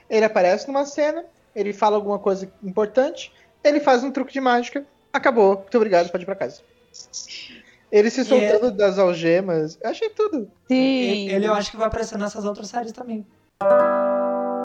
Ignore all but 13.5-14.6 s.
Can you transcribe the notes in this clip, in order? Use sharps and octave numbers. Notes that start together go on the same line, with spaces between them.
G3
B3
E4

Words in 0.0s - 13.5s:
Ele aparece numa cena, ele fala alguma coisa importante, ele faz um truque de mágica, acabou. Muito obrigado, pode ir pra casa. Ele se soltando das algemas, eu achei tudo. Sim. Ele, ele eu acho que vai aparecer nessas outras séries também.